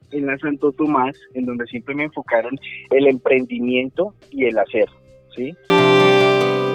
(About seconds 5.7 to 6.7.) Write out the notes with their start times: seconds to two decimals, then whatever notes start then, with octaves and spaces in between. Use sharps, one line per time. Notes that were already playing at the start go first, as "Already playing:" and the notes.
Already playing: F3 D4 G4
5.78 C3
6.00 G3
6.20 C3
6.41 B3